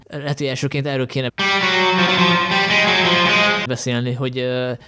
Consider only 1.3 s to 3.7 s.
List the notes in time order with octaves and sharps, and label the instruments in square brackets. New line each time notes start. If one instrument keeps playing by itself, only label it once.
[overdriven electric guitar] G3
F#3
F3
F#3
F3
G3
G#3
F#3
F3
G3
G#3